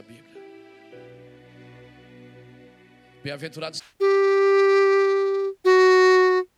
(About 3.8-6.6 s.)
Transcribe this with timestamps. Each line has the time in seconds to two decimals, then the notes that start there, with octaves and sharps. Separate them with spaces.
4.00 G4
5.65 F#4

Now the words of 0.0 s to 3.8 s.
Bíblia. Bem-aventurados